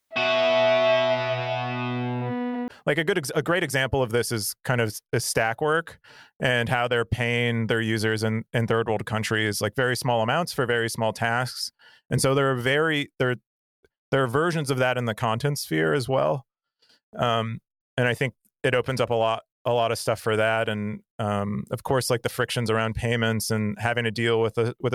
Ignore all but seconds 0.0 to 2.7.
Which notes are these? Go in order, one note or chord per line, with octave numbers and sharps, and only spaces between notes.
B2 F#4 E5
B3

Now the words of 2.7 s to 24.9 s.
like a good a great example of this is kind of is Stakwork and how they're paying their users in in third world countries like very small amounts for very small tasks. And so there are very there there are versions of that in the content sphere as well. Um, and I think it opens up a lot a lot of stuff for that and um, of course like the frictions around payments and having to deal with a with